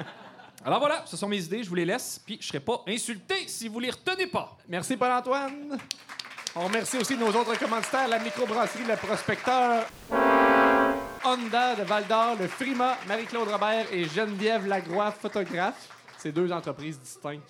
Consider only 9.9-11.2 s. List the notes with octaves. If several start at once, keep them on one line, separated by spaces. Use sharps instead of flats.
A3 A#3 C4 C#4 G4 B4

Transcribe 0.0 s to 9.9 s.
Alors voilà, ce sont mes idées, je vous les laisse, puis je serai pas insulté si vous les retenez pas. Merci, Paul-Antoine. On remercie aussi nos autres commanditaires, la microbrasserie Le Prospecteur,